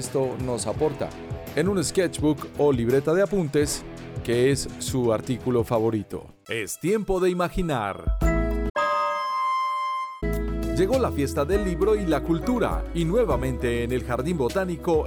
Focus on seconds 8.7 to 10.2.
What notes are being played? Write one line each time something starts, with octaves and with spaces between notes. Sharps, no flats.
D5 A#5 C6 D#6